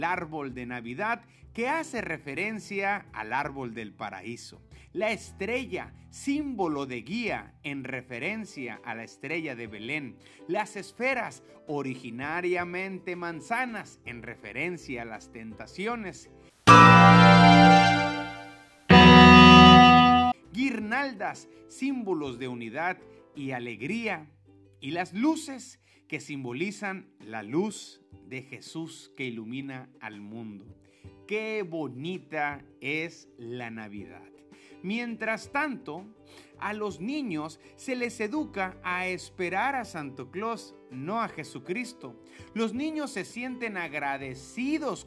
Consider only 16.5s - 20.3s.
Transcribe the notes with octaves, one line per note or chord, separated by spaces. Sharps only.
A#1 A#3 D4 B4 F5 G5 D6 E6
E2 F#3 B3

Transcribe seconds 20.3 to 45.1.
Guirnaldas, símbolos de unidad y alegría. Y las luces que simbolizan la luz de Jesús que ilumina al mundo. Qué bonita es la Navidad. Mientras tanto, a los niños se les educa a esperar a Santo Claus, no a Jesucristo. Los niños se sienten agradecidos